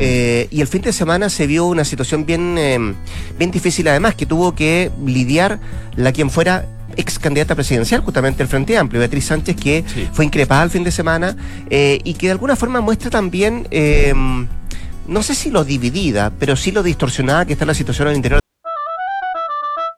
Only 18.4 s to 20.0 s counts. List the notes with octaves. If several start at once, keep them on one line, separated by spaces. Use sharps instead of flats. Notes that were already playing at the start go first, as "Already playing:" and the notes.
E5
D5
E5
F#5
G5
F#5
E5
D5
D5
E5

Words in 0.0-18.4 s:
Eh, y el fin de semana se vio una situación bien, eh, bien difícil, además, que tuvo que lidiar la quien fuera ex candidata presidencial, justamente el Frente Amplio, Beatriz Sánchez, que fue increpada el fin de semana eh, y que de alguna forma muestra también. Em, no sé si lo dividida, pero sí lo distorsionada que está la situación al interior